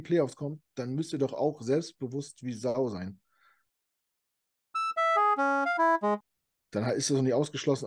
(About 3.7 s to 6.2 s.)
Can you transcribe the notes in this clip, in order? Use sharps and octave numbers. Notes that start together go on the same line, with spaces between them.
E6
E5
G#4
C#4
F5
E4
G#3